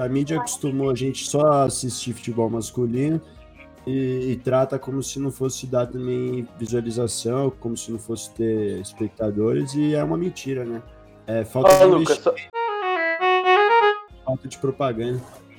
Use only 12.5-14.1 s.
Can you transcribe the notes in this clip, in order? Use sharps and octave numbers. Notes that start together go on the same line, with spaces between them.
A#4
G#4
F#4
E4
F#4
F#4
G#4
A#4
G#4